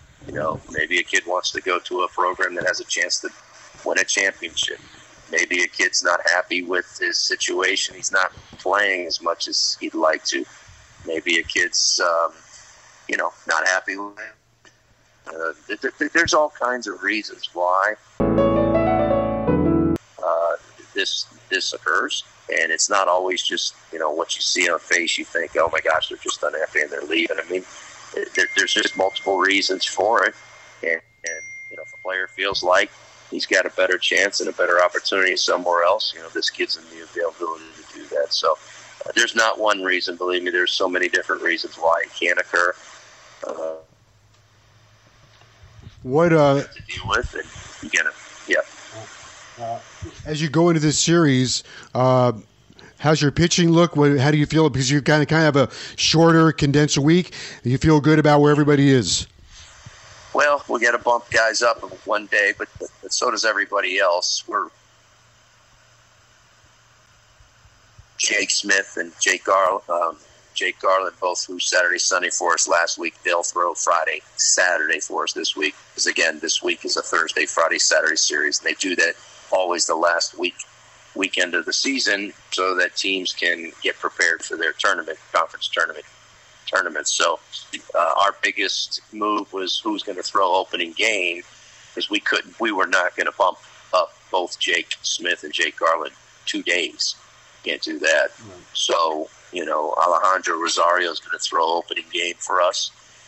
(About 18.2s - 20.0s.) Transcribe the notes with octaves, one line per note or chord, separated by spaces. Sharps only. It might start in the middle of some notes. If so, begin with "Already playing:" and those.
Already playing: A1 A2 G#3 B3 C#5
C#5
D5
E5
F#5
D5
C#5
E2 D3 F#3 B4
E4